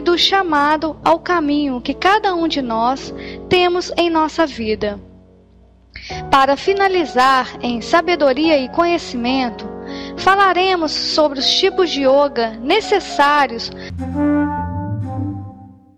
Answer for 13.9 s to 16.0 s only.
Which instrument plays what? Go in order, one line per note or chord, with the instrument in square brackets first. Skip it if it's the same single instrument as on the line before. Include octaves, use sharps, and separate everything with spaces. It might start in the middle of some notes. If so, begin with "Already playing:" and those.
Already playing: [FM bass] F2
[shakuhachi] C4
D4
[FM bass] F2
G2
A2
[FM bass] G2 [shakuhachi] C4
[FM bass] G2